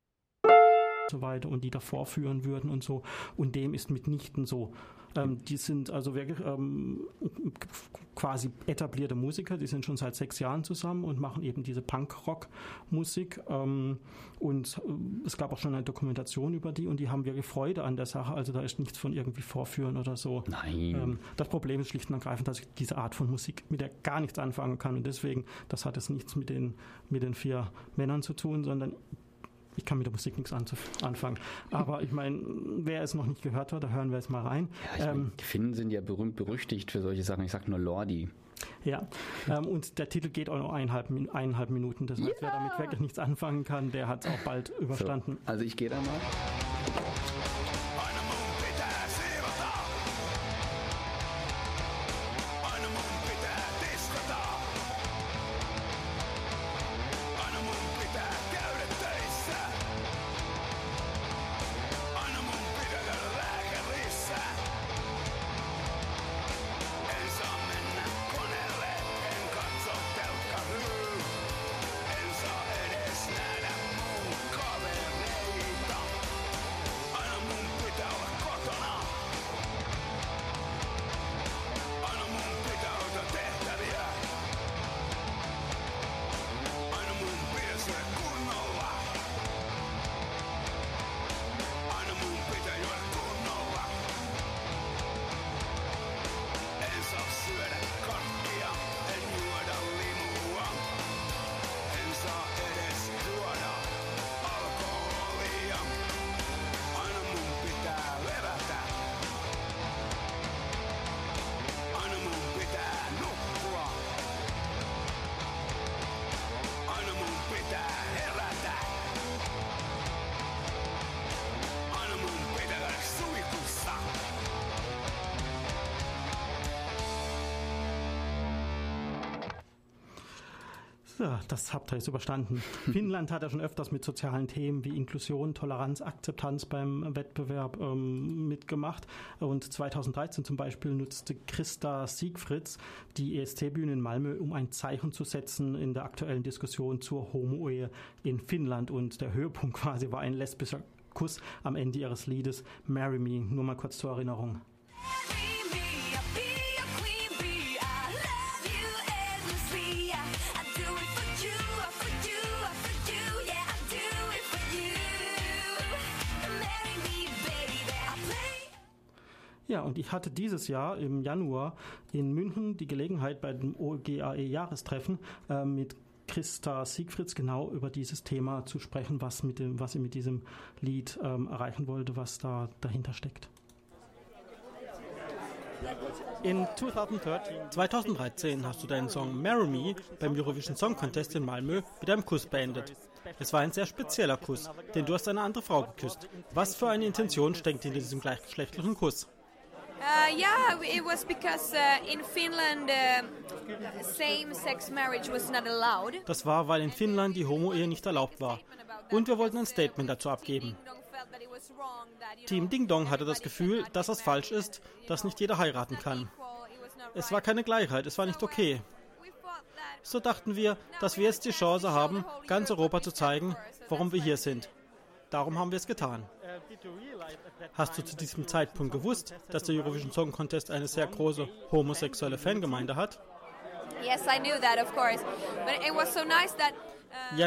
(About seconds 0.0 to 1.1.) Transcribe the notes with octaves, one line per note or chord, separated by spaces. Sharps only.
A4 F5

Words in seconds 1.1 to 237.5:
so weiter und die da vorführen würden und so. Und dem ist mitnichten so. Ähm, die sind also wirklich ähm, quasi etablierte Musiker, die sind schon seit sechs Jahren zusammen und machen eben diese Punk-Rock-Musik. Ähm, und äh, es gab auch schon eine Dokumentation über die und die haben wirklich Freude an der Sache. Also da ist nichts von irgendwie Vorführen oder so. Nein. Ähm, das Problem ist schlicht und ergreifend, dass ich diese Art von Musik mit der gar nichts anfangen kann. Und deswegen, das hat es nichts mit den, mit den vier Männern zu tun, sondern ich kann mit der Musik nichts anfangen. Aber ich meine, wer es noch nicht gehört hat, da hören wir jetzt mal rein. Ja, ähm, meine, die Finnen sind ja berühmt berüchtigt für solche Sachen. Ich sag nur Lordi. ja. Ähm, und der Titel geht auch noch eineinhalb, eineinhalb Minuten. Das heißt, wer damit wirklich nichts anfangen kann, der hat es auch bald So, überstanden. also ich gehe da mal. So, das habt ihr jetzt überstanden. Finnland hat ja schon öfters mit sozialen Themen wie Inklusion, Toleranz, Akzeptanz beim Wettbewerb ähm, mitgemacht. Und 2013 zum Beispiel nutzte Christa Siegfrieds die ESC-Bühne in Malmö, um ein Zeichen zu setzen in der aktuellen Diskussion zur Homo-Ehe in Finnland. Und der Höhepunkt quasi war ein lesbischer Kuss am Ende ihres Liedes Marry Me. Nur mal kurz zur Erinnerung. Ja, und ich hatte dieses Jahr im Januar in München die Gelegenheit bei dem OGAE-Jahrestreffen äh, mit Christa Siegfrieds genau über dieses Thema zu sprechen, was, mit dem, was sie mit diesem Lied ähm, erreichen wollte, was da dahinter steckt. In 2013, 2013 hast du deinen Song Marry Me beim Eurovision Song Contest in Malmö mit einem Kuss beendet. Es war ein sehr spezieller Kuss, denn du hast eine andere Frau geküsst. Was für eine Intention steckt hinter diesem gleichgeschlechtlichen Kuss? Uh, yeah, it was because uh, in Finland uh, same-sex marriage was not allowed. Das war, weil in Finnland die Homo-Ehe nicht erlaubt war. Und wir wollten ein Statement dazu abgeben. Team Ding Dong hatte das Gefühl, dass das falsch ist, dass nicht jeder heiraten kann. Es war keine Gleichheit, es war nicht okay. So dachten wir, dass wir jetzt die Chance haben, ganz Europa zu zeigen, warum wir hier sind. Darum haben wir es getan. Hast du zu diesem Zeitpunkt gewusst, dass der Eurovision Song Contest eine sehr große homosexuelle Fangemeinde hat? Uh, Ja,